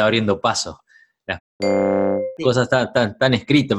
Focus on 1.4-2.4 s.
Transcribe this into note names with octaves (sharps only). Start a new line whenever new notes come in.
G2 C5